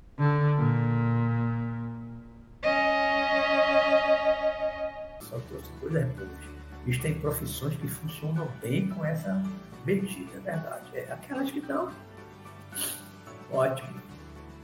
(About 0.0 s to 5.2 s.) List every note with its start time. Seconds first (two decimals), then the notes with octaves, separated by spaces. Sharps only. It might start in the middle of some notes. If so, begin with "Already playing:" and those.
0.19 D3
0.58 A#2
2.63 C#4 D#5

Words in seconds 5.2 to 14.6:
só trouxe coisas boas. Isto tem profissões que funcionam bem com essa medida, é verdade. É aquelas que não. Ótimo.